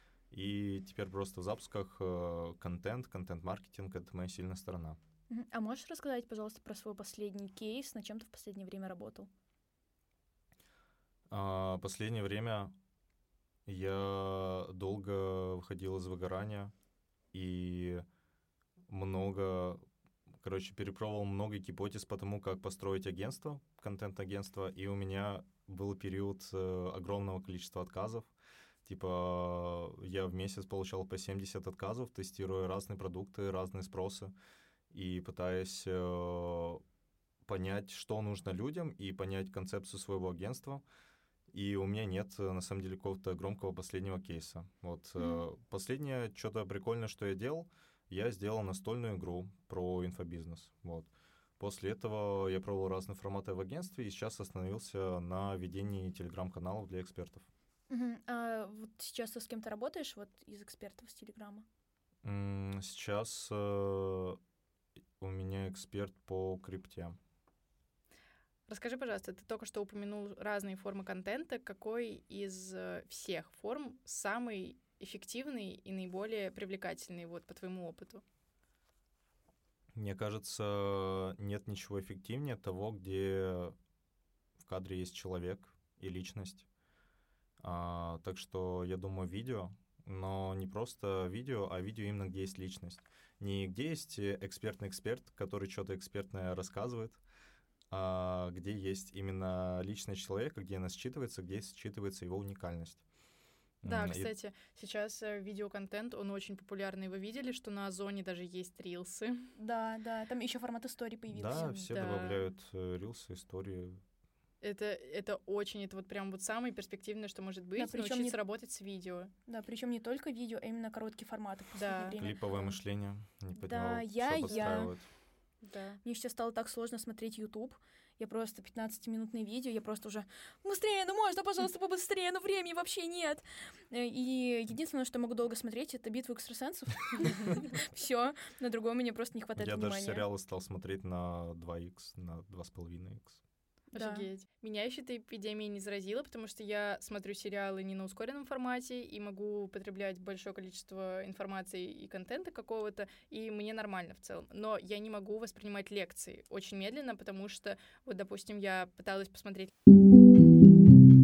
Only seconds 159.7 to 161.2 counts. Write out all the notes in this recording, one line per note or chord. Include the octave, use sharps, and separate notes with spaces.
G3
B3
E3
G3
C3